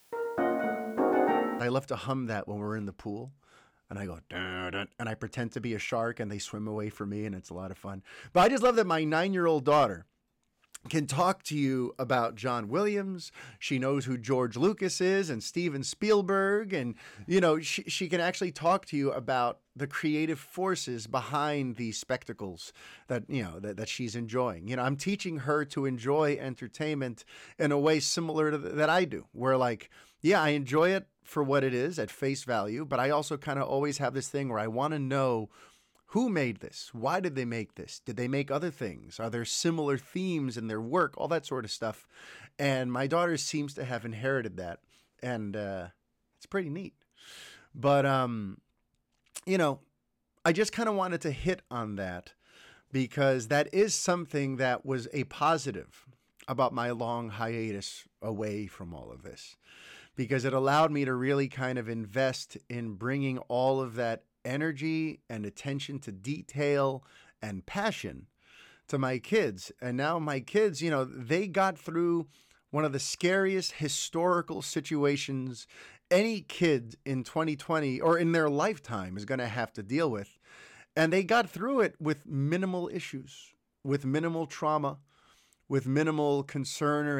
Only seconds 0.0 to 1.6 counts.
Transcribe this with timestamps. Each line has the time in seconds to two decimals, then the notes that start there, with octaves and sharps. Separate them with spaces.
0.13 A#4
0.38 A#3 C#4 F4 D#5 F#5
0.59 A3 F#5
0.97 C4 C#4 D#4 F#4 G#4 A#4
1.13 C4 D4 G#4 F#5 A5
1.27 A#3 A4 G5 A#5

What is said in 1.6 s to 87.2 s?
I love to hum that when we're in the pool. And I go, dun, dun, and I pretend to be a shark and they swim away from me and it's a lot of fun. But I just love that my nine year old daughter, can talk to you about John Williams. She knows who George Lucas is and Steven Spielberg. And, you know, she, she can actually talk to you about the creative forces behind these spectacles that, you know, that, that she's enjoying. You know, I'm teaching her to enjoy entertainment in a way similar to th- that I do, where like, yeah, I enjoy it for what it is at face value, but I also kind of always have this thing where I want to know who made this? Why did they make this? Did they make other things? Are there similar themes in their work? All that sort of stuff. And my daughter seems to have inherited that. And uh, it's pretty neat. But, um, you know, I just kind of wanted to hit on that because that is something that was a positive about my long hiatus away from all of this because it allowed me to really kind of invest in bringing all of that energy and attention to detail and passion to my kids. And now my kids, you know, they got through one of the scariest historical situations any kid in 2020 or in their lifetime is going to have to deal with. And they got through it with minimal issues, with minimal trauma, with minimal concern or